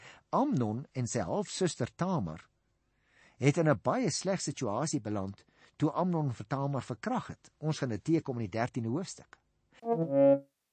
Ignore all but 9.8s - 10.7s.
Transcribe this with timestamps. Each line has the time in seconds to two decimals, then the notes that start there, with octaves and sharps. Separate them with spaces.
9.85 A#3
9.95 E3
10.04 C#3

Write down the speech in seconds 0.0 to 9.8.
Amnon en sy halfsuster Tamar het in 'n baie sleg situasie beland toe Amnon vir Tamar verkrag het. Ons gaan dit teekom in die 13de hoofstuk.